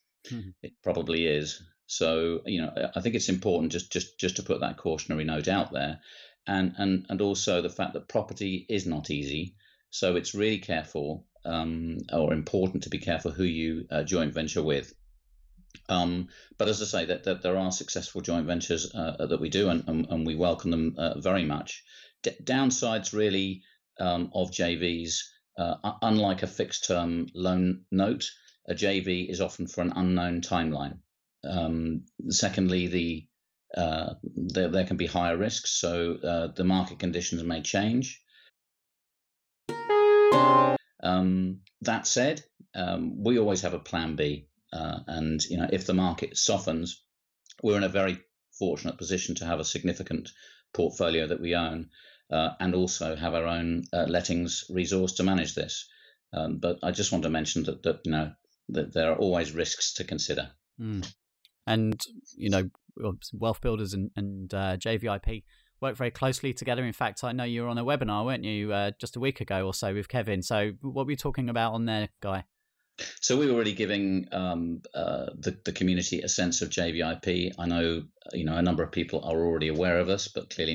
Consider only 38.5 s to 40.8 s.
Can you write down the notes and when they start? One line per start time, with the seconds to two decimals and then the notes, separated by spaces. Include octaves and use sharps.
39.69 A#4
39.89 G#4
40.32 C3 C#4 D4 C6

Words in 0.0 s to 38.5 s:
Mm-hmm. It probably is. So you know, I think it's important just just just to put that cautionary note out there, and and and also the fact that property is not easy. So it's really careful um, or important to be careful who you uh, joint venture with. Um, but as I say, that, that, there are successful joint ventures uh, that we do, and, and, and we welcome them uh, very much. D- downsides really um, of JVs, uh, unlike a fixed term loan note, a JV is often for an unknown timeline. Um, secondly, the uh, there, there can be higher risks, so uh, the market conditions may change.